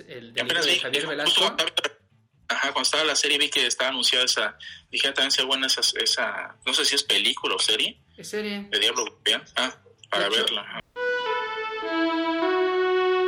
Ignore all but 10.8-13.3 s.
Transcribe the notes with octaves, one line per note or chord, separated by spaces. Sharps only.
B4
A4
E4
F#4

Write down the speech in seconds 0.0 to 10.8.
el apenas de vi, Javier Velasco. Ajá, cuando estaba la serie vi que estaba anunciada esa, dije "Ah, también sea buena esa, esa, no sé si es película o serie, Es serie. de Diablo Guardián. Ah, para de hecho, verla.